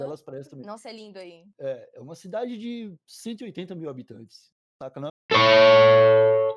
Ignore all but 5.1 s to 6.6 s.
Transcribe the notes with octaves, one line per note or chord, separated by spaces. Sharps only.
A4 C#5